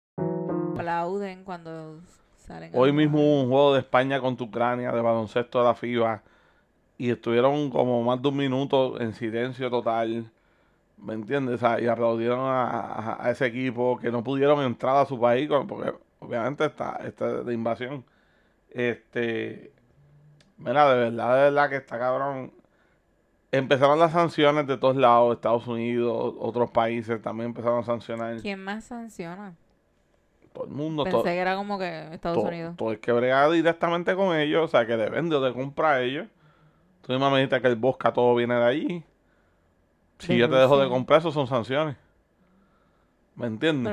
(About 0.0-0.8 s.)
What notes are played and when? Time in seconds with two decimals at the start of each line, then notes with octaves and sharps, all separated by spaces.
0.18 E3 F#3
0.49 D#3 F3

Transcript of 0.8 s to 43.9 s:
aplauden cuando salen. Hoy mismo hubo un juego de España contra Ucrania de baloncesto de la FIBA y estuvieron como más de un minuto en silencio total, ¿me entiendes? O sea, y aplaudieron a, a- a ese equipo que no pudieron entrar a su país porque obviamente está, está de invasión. Este, mira, de verdad, de verdad que está cabrón. Empezaron las sanciones de todos lados, Estados Unidos, otros países también empezaron a sancionar. ¿Quién más sanciona? Todo el mundo, Pensé todo, que era como que Estados todo, Unidos. todo el que brega directamente con ellos, o sea, que le vende o le compra a ellos. Tú misma me dijiste que el Bosca todo viene de allí. Si yo te dejo de comprar, eso son sanciones. ¿Me entiendes?